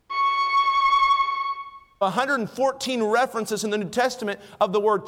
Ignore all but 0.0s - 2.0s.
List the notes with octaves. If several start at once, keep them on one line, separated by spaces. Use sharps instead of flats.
C#6